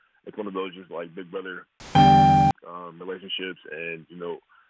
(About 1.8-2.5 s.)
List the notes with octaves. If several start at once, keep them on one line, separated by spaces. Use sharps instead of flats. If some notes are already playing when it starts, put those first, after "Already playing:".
E2 D3 G3 D4 G5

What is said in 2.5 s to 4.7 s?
um, relationships, and you know